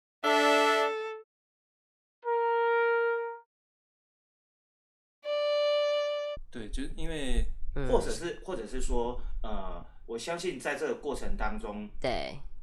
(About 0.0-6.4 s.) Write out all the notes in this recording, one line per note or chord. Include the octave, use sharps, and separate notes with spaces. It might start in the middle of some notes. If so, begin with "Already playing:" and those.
D4 A4 E5
A#4
D5